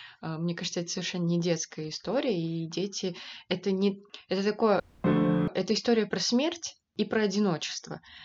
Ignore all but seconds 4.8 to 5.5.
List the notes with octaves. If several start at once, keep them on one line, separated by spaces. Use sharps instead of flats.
F2 D3 A3 C5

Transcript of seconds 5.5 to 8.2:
Это история про смерть и про одиночество.